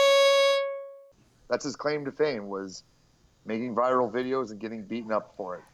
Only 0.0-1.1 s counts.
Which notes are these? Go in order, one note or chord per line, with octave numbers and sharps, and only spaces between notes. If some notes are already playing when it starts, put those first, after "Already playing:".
Already playing: C#5